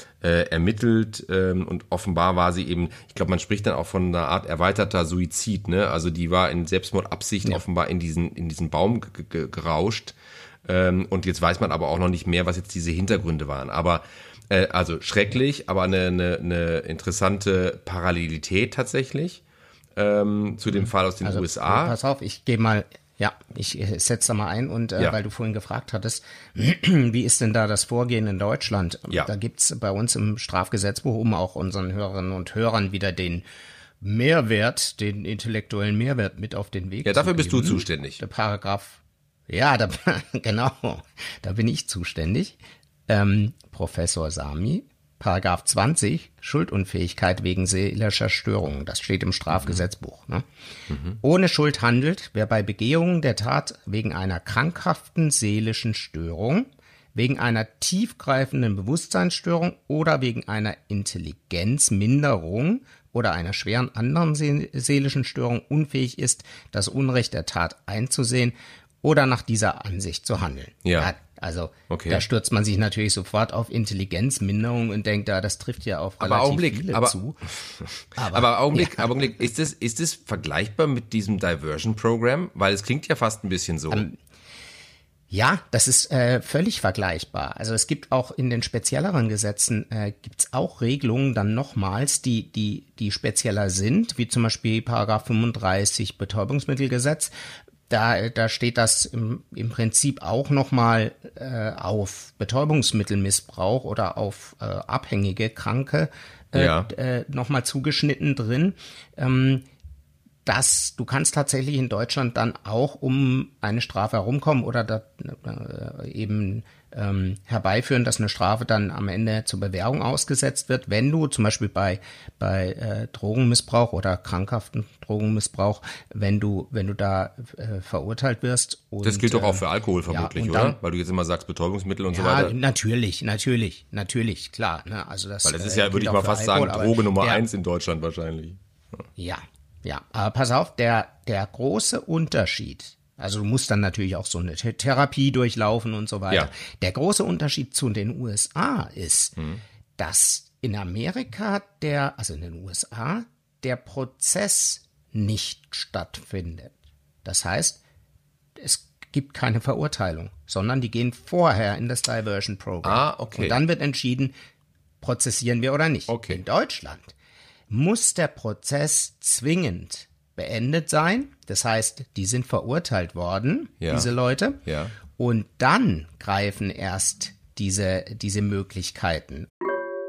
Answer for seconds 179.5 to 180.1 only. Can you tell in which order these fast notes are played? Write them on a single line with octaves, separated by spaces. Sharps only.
F4 G4 C#5